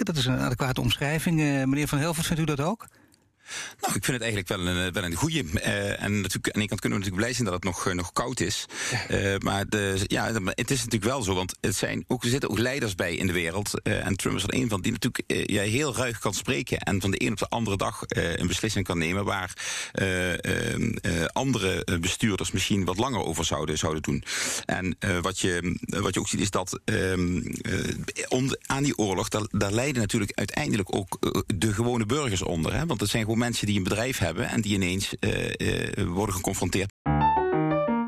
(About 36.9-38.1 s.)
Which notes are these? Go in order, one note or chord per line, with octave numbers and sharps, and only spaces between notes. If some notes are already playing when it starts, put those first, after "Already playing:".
D2
A5
F#4
D#3
D5
A#3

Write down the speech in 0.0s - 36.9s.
Dat is een adequate omschrijving. Meneer Van Helvert, vindt u dat ook? Nou, ik vind het eigenlijk wel een, wel een goede. Uh, en natuurlijk, aan de kant kunnen we natuurlijk blij zijn dat het nog, uh, nog koud is. Uh, maar de, ja, het is natuurlijk wel zo, want het zijn ook, er zitten ook leiders bij in de wereld. en Trump is er een van die natuurlijk ja, heel ruig kan spreken. En van de een op de andere dag een beslissing kan nemen waar ehm, andere bestuurders misschien wat langer over zouden, zouden doen. En wat, je, wat je ook ziet is dat ehm, aan die oorlog, daar, daar lijden natuurlijk uiteindelijk ook de gewone burgers onder. Hè? Want het zijn gewoon mensen die een bedrijf hebben en die ineens uh, worden geconfronteerd